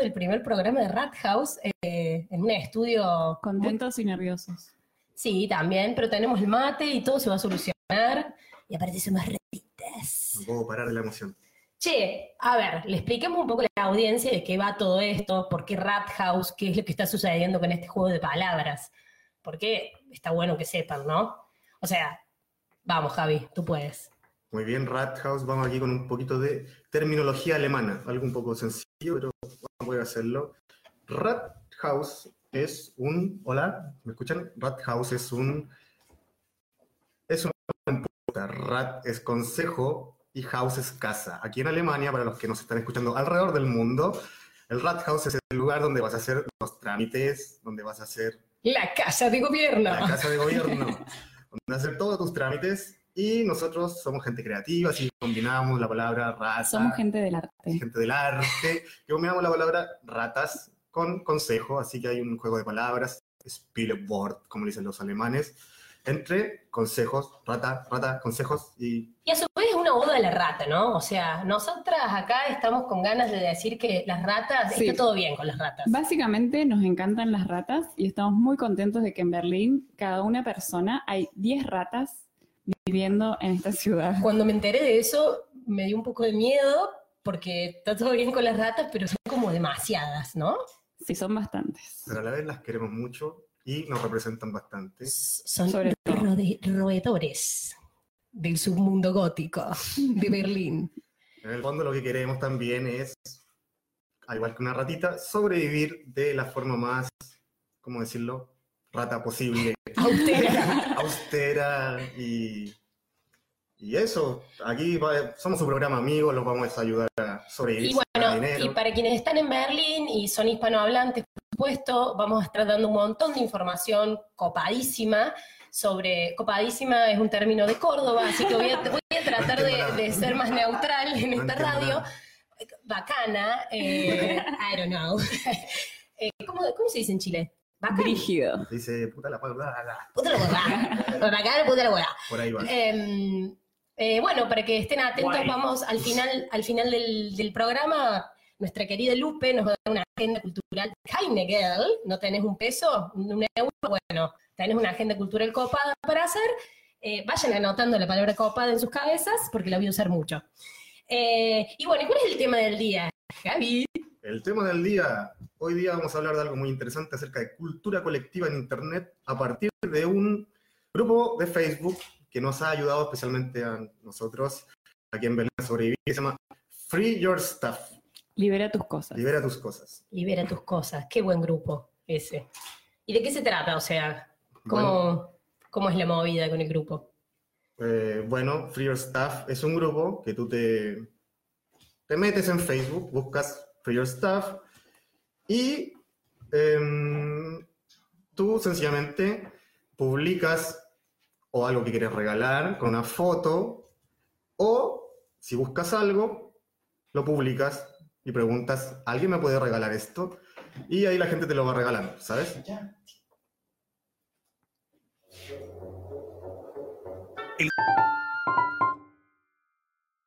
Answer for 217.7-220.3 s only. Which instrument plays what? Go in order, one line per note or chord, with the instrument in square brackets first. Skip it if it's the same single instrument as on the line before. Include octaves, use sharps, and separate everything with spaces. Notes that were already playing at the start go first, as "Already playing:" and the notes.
Already playing: [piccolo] G6
[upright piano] A5
G5
[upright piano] A5 [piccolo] F6
[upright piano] C6
B5
C6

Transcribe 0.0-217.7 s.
del primer programa de Rat House eh, en un estudio. Contentos y nerviosos. Sí, también, pero tenemos el mate y todo se va a solucionar. Y aparte somos ratitas. No puedo parar de la emoción. Che, a ver, le expliquemos un poco a la audiencia de qué va todo esto, por qué Rat House, qué es lo que está sucediendo con este juego de palabras. Porque está bueno que sepan, ¿no? O sea, vamos, Javi, tú puedes. Muy bien, Rathaus, vamos aquí con un poquito de terminología alemana, algo un poco sencillo, pero voy a hacerlo. Rathaus es un, hola, ¿me escuchan? Rathaus es un, es puerta. Rat es consejo y Haus es casa. Aquí en Alemania, para los que nos están escuchando alrededor del mundo, el Rathaus es el lugar donde vas a hacer los trámites, donde vas a hacer La casa de gobierno. la casa de gobierno, donde hacer todos tus trámites. Y nosotros somos gente creativa, así combinamos la palabra rata, Somos gente del arte. gente del arte, que combinamos la palabra ratas con consejo, así que hay un juego de palabras, Spielwort, como dicen los alemanes, entre consejos, rata, rata, consejos y Y a su vez es una oda a la rata, ¿no? O sea, nosotras acá estamos con ganas de decir que las ratas, Sí. está todo bien con las ratas. Básicamente nos encantan las ratas y estamos muy contentos de que en Berlín, cada una persona, hay 10 ratas viviendo en esta ciudad. Cuando me enteré de eso, me dio un poco de miedo, porque está todo bien con las ratas, pero son como demasiadas, ¿no? Sí, son bastantes. pero a la vez las queremos mucho y nos representan bastante. Son Sobre roedores del submundo gótico de Berlín. En el fondo lo que queremos también es, al igual que una ratita, sobrevivir de la forma más, ¿cómo decirlo? Rata posible. Austera. austera y, y eso. Aquí va- somos su programa amigo, los vamos a ayudar a sobrevivir. Y bueno, dinero. y para quienes están en Berlín y son hispanohablantes, por supuesto, vamos a estar dando un montón de información copadísima sobre, copadísima es un término de Córdoba, así que voy a, voy a tratar de, de ser más neutral en No esta radio. nada. Bacana, eh, I don't know. Eh, ¿cómo, ¿Cómo se dice en Chile? Bacana. Brígido. Dice, puta la Puta la hueá. Bacana, puta la hueá. por ahí va. Eh, eh, bueno, para que estén atentos, Guay. vamos al final, al final del, del programa. Nuestra querida Lupe nos va a dar una agenda cultural. Heinegel, ¿no tenés un peso? ¿Un euro? Bueno, tenés una agenda cultural copada para hacer. Eh, vayan anotando la palabra copada en sus cabezas porque la voy a usar mucho. Eh, y bueno, ¿y ¿cuál es el tema del día, Javi? El tema del día, hoy día vamos a hablar de algo muy interesante acerca de cultura colectiva en Internet a partir de un grupo de Facebook que nos ha ayudado especialmente a nosotros aquí en Berlín a sobrevivir, que se llama Free Your Stuff, Libera tus cosas. libera tus cosas. Libera tus cosas. Qué buen grupo ese. ¿Y de qué se trata? O sea, ¿Cómo, ¿Cómo es la movida con el grupo? Eh, bueno, Free Your Stuff es un grupo que tú te, te metes en Facebook, buscas Free Your Stuff y em, tú sencillamente publicas o algo que quieres regalar con una foto o si buscas algo, lo publicas y preguntas, ¿alguien me puede regalar esto? Y ahí la gente te lo va regalando, ¿sabes? El